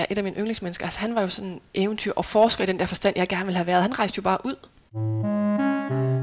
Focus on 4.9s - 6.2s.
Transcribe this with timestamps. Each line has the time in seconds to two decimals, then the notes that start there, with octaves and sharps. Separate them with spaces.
4.94 A2
5.23 G#3
5.58 C#4
5.89 C3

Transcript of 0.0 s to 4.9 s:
Er et af mine yndlingsmennesker. Altså, han var jo sådan en eventyr og forsker i den der forstand, jeg gerne ville have været. Han rejste jo bare ud.